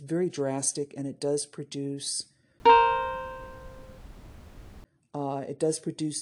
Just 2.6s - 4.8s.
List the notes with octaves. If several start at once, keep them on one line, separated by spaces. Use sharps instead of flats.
A#4 C5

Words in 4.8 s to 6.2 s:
uh, it does produce